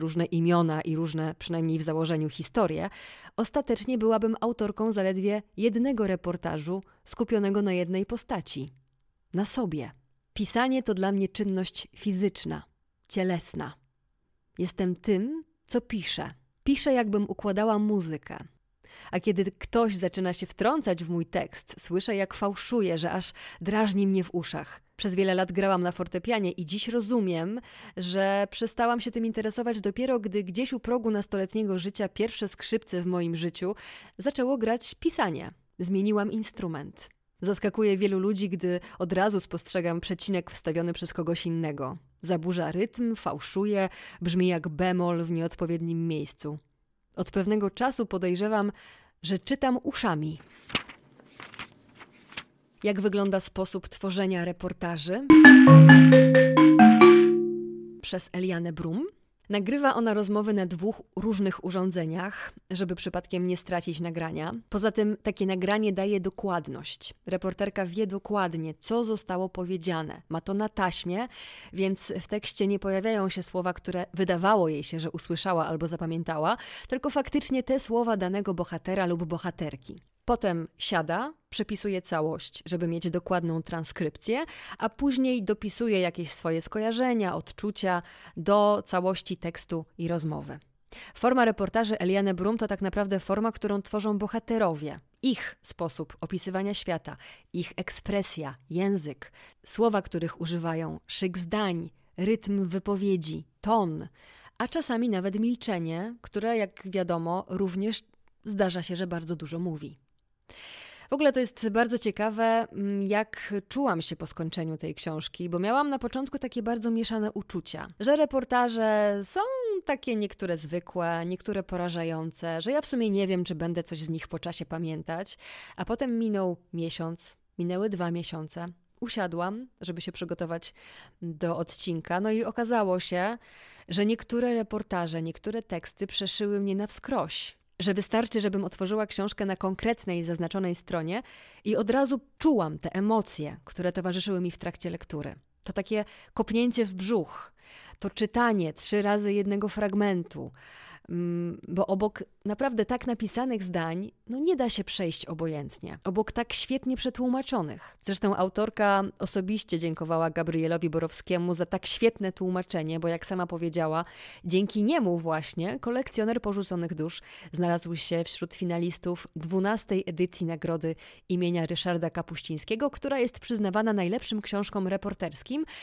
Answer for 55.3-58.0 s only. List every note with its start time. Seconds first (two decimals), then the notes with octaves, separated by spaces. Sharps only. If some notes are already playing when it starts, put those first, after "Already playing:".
Already playing: D#4
55.45 C4
55.67 D#3
55.89 C4
56.12 C5
56.35 C5
56.57 D#4
56.79 A3
57.01 F4